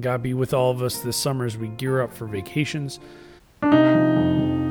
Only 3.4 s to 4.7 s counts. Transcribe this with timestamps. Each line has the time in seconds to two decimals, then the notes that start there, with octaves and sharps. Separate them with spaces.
3.62 D4
3.72 C3 D#4
3.95 F3
4.16 F2
4.38 F2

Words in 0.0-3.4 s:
God, be with all of us this summer as we gear up for vacations.